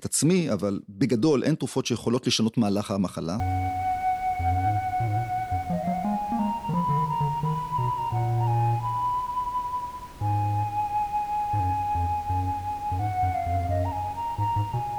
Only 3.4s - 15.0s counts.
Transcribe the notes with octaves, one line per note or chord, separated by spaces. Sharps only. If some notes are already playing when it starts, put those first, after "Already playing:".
Already playing: F#2 F#5
F2
F#2
G#2
A#2
G#2
A#2
F#2
F3
D#5
F#3 F5
F#5
G#3 G#5
A#3
G#3 A#5
A#5
D#3
F3 B5
D3
D#3
A#5
D3
D#3 B5
B2 A#5
B5
A#5
A#2 F#5
A#5
G#5
B5
G#2 G#5
G#2
F#2
F2
F#2
F#2
G#2 F#5
F#2
F5
F2
F#2
F2
F#2 D#5
A#5
G#5
A#5
G#2 A#5
G#2
B2 G#5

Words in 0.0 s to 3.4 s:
את עצמי, אבל בגדול אין תרופות שיכולות לשנות מהלך המחלה,